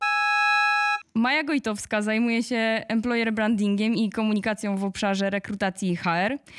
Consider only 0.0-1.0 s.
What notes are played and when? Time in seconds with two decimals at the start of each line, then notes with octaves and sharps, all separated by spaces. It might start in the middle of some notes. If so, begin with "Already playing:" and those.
0.02 G#5 E6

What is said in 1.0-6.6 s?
Maja Gojtowska zajmuje się employer brandingiem i komunikacją w obszarze rekrutacji i HR.